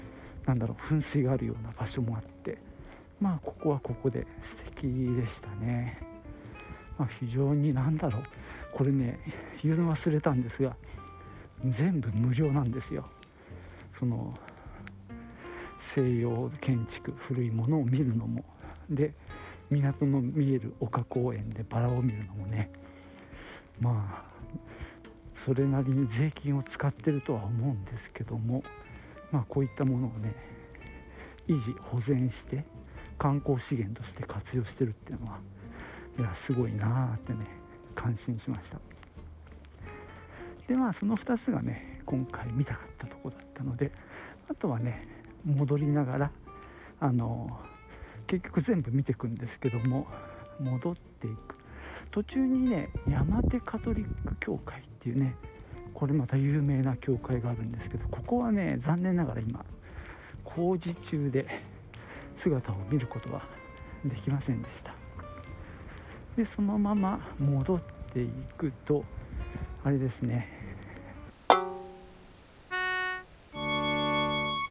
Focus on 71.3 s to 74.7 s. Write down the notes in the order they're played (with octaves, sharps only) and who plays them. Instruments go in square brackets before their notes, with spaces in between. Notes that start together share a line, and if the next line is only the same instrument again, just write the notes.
[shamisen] F#3 G4
[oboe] F#4
[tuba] D2 [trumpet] D4 [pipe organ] C#6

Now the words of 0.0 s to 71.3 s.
なんだろう噴水があるような場所もあってまあここはここで素敵でしたね、まあ、非常になんだろうこれね言うの忘れたんですが全部無料なんですよ。その西洋建築古いものを見るのも。で港の見える丘公園でバラを見るのもねまあそれなりに税金を使ってるとは思うんですけどもまあこういったものをね維持保全して観光資源として活用してるっていうのはいやすごいなあってね感心しました。でまあその2つがね今回見たかったとこだったので あとはね戻りながらあの結局全部見ていくんですけども戻っていく途中にね山手カトリック教会っていうねこれまた有名な教会があるんですけどここはね残念ながら今工事中で姿を見ることはできませんでした。でそのまま戻っていくとあれですね